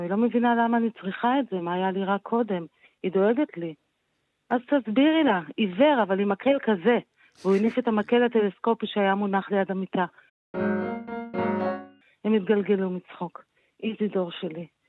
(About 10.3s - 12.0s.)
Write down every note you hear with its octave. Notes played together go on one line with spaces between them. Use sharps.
F#3 G#3
G#2
A#3
A#3
G#2 F#3 A#3
C#4 F#4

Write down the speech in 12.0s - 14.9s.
הם התגלגלו מצחוק. איזידור שלי,